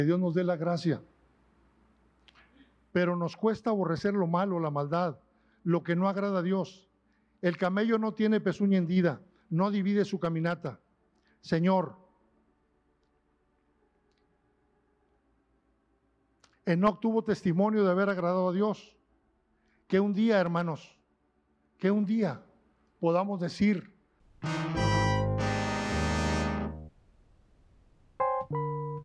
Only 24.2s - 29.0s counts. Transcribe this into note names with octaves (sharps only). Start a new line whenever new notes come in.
D#3 E3 C4 D4 D#4
G#1 C4 G5 B5
G#3 B3 D4 D#4 G4
D#2
C5 C#5 G5 G#5 C6
D3 A#4 B5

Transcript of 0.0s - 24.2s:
Dios nos dé la gracia. Pero nos cuesta aborrecer lo malo, la maldad, lo que no agrada a Dios. El camello no tiene pezuña hendida, no divide su caminata. Señor, Enoch tuvo testimonio de haber agradado a Dios. Que un día, hermanos, que un día podamos decir